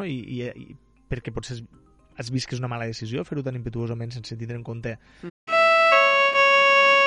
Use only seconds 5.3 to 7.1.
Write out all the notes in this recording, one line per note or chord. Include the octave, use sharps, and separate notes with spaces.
E5
C#5
C#5